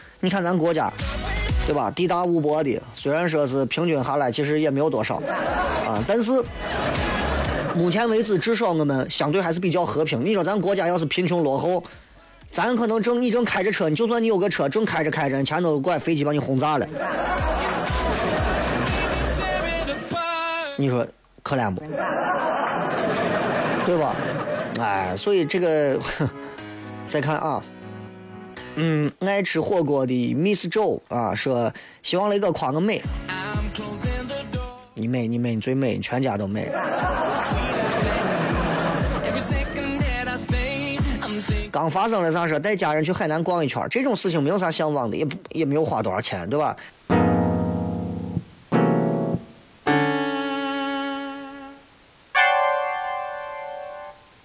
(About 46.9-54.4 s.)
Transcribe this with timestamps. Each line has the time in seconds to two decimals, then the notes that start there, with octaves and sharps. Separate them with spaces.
47.10 F2 G#2 G#3 A#3 B3 D#4
48.72 C3 E3 F#3 A3 A#3 C#4
49.87 D3 C#4
52.35 C#5 D5 F#5 G5 A5 C6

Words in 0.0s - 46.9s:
你看咱国家，对吧？地大物博的，虽然说是平均下来，其实也没有多少啊，但是目前为止，至少我们相对还是比较和平。你说咱国家要是贫穷落后，咱可能正你正开着车，你就算你有个车，正开着开着，前头过来飞机把你轰炸了，你说可怜不？对吧？哎，所以这个再看啊，嗯，爱吃火锅的 Miss Joe 啊说，希望雷哥夸个美，你美，你美，你最美，你全家都美。刚发生了啥事？带家人去海南逛一圈，这种事情没有啥向往的，也不也没有花多少钱，对吧？